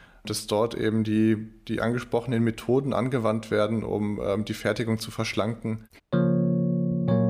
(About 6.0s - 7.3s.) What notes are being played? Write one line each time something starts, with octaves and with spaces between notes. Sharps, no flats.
C#3 F3 A#3 C#5
A#2 F#3 A#3 C#5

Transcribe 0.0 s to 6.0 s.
dass dort eben die, die angesprochenen Methoden angewandt werden, um ähm, die Fertigung zu verschlanken.